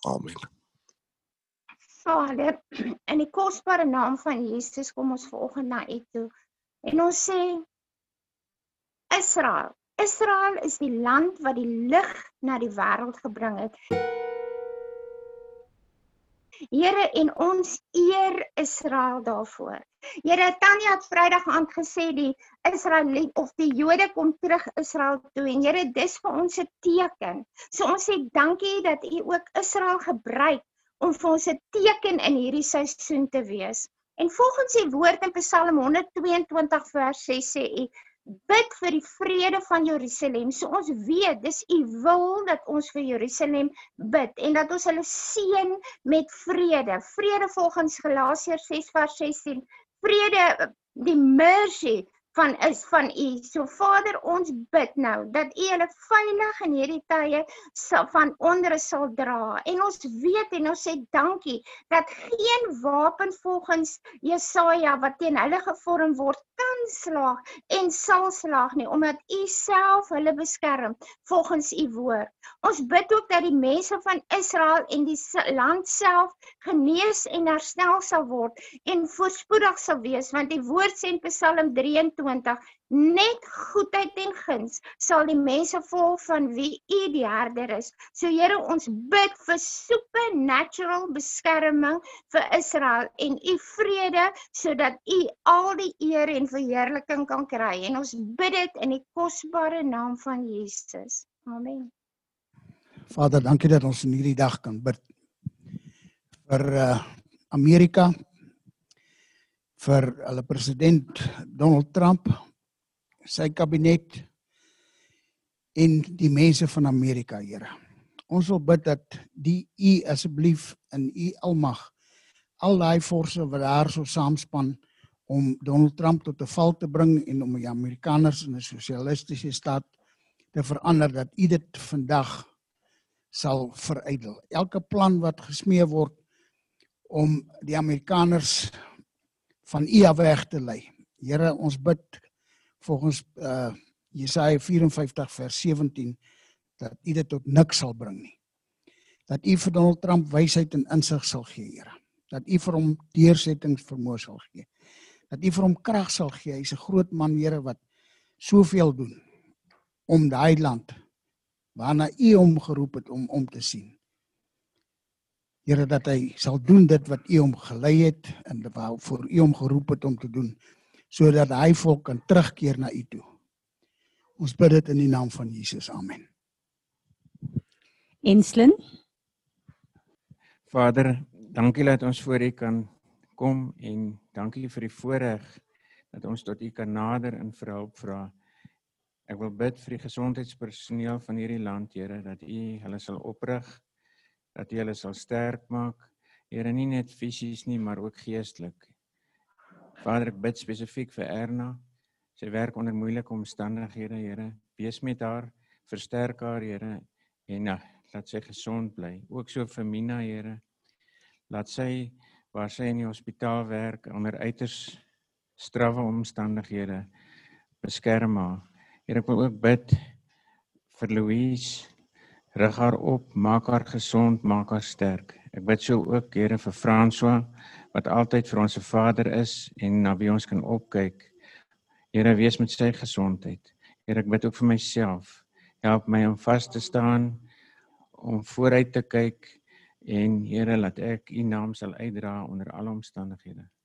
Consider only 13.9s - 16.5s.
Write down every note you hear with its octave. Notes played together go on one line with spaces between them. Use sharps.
A#4 B4 F#5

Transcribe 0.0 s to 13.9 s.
Amen. Vader, in die kosbare naam van Jesus kom ons vanoggend na U toe. En ons sê Israel, Israel is die land wat die lig na die wêreld gebring het.